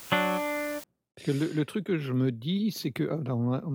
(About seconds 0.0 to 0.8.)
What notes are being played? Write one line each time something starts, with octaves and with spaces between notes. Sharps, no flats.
F#3 D4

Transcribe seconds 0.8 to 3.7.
Parce que le, le truc que je me dis, c'est que ah, on, a, on